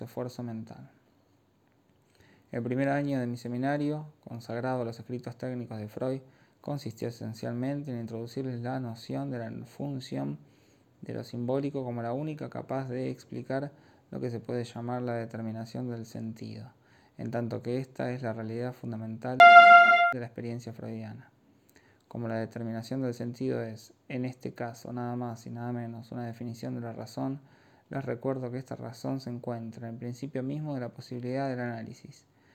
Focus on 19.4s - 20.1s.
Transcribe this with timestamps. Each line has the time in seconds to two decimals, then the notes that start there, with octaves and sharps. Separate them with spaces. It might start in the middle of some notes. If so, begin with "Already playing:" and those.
Already playing: F5